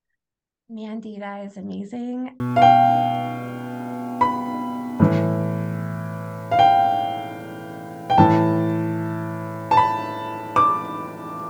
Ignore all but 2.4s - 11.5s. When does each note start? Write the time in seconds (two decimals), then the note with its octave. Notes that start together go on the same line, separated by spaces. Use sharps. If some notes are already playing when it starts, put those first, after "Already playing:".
Already playing: B2
2.56 F5
2.62 G5
4.21 B5
5.00 A2 E3
6.51 F5
6.59 G5
8.10 G5
8.18 A2 E3 A5
9.71 A5
9.77 B5
10.56 D6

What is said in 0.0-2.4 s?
Mandy, is amazing.